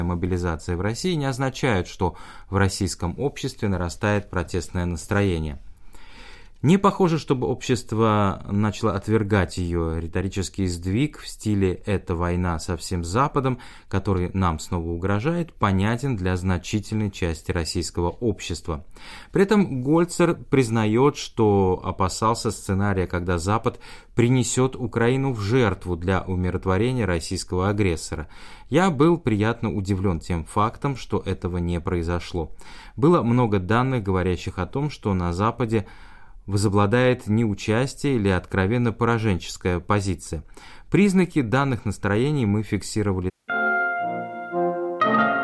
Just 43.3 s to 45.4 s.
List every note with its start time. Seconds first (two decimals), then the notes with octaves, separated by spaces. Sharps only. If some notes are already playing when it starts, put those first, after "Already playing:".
43.49 A3 C4 F#4 C5 F5
44.00 A#2 F3 A#3 D#4
44.52 F3 C4 F4 C5
45.01 C3 D#3 A3 C#4 D#5
45.19 F5